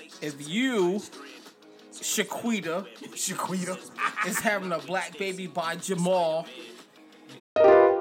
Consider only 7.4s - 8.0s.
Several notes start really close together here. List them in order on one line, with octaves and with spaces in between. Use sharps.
D#5 A#4 G4 F4 B4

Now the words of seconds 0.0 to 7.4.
if you, Shaquita, Shaquita. is having a black baby by Jamal,